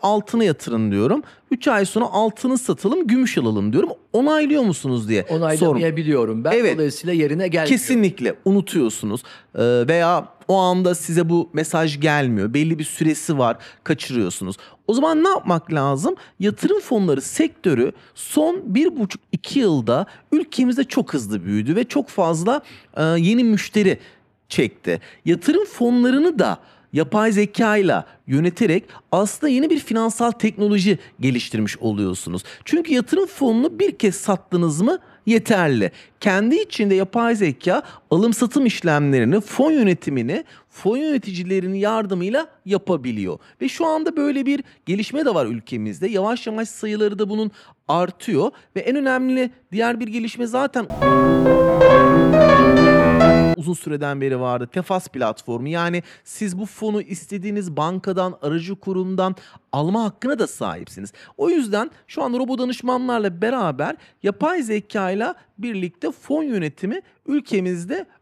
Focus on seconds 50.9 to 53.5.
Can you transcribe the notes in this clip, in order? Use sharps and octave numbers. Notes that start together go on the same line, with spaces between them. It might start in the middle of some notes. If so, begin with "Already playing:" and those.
Already playing: D2
C3 C#5
E3
E3 C5
D2
C5
C3 C#5
E3
E2 D#5
D5
C#5
C3 D5
E3 D5
E2
E3 E5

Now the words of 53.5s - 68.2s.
uzun süreden beri vardı. Tefas platformu. Yani siz bu fonu istediğiniz bankadan, aracı kurumdan alma hakkına da sahipsiniz. O yüzden şu an robo danışmanlarla beraber yapay zeka ile birlikte fon yönetimi ülkemizde